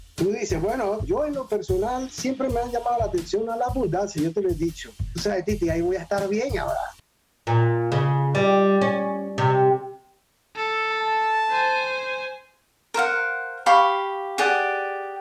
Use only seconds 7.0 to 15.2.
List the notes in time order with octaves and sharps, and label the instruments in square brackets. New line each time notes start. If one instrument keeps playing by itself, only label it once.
[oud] A#2
C#3
G3
C#4
C3
[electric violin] A4
[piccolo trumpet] A5
[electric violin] C5 G#5
[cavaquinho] A#4 C5 F5 F#5
G4 F5 B5 C#6
G4 G#4 D5 F#5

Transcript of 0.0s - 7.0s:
Tú dices, bueno, yo en lo personal siempre me han llamado la atención a la abundancia, yo te lo he dicho. Tú sabes, Titi, ahí voy a estar bien ahora.